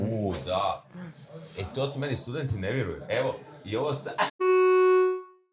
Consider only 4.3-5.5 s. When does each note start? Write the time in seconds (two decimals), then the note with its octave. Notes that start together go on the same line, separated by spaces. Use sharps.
4.40 F#4